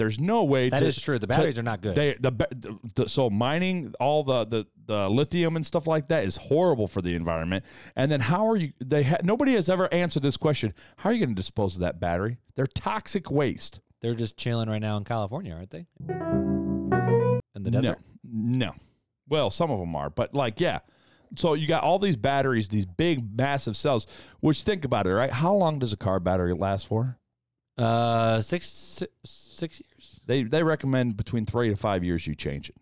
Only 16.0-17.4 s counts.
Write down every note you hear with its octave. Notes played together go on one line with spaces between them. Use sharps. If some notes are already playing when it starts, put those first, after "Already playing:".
Already playing: F#2 C#3 E3
F#4
E4
E2 C#3 G3 C#4
B2 F#3 A#3 F#4
A#4
B4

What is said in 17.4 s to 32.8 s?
In the desert. No, no. Well, some of them are, but like yeah. So you got all these batteries, these big, massive cells. Which think about it, right? How long does a car battery last for? Uh, six six, six years. They they recommend between three to five years you change it.